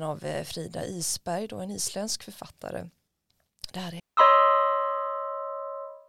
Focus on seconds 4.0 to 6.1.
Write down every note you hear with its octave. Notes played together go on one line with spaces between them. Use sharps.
C#5 D#5 B5 C6 D#6 E6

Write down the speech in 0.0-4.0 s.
av eh, Frida Isberg, då en isländsk författare. Det här är